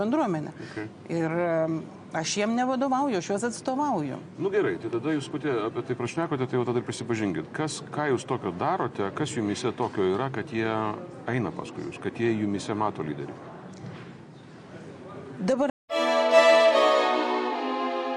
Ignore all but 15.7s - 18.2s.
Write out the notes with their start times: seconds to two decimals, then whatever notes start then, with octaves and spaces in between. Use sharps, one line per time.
15.92 B3 E4 A4 D5 E5
16.32 D5 E5
16.72 B3 D#4 F#4 A4 C#5 D#5
17.53 C4 F4 G#4